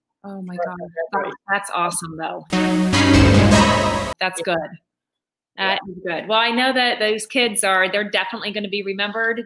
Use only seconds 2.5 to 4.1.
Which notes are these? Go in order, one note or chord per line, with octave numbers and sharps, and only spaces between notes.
F#3 D#4
G2 C#4 D#4 B5 C7
A1 D2 G2 C5 C#7 E7
A#2 G#3
C5 C#5 D#5 E5 A#5 B5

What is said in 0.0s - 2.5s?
Oh my God. That's awesome though.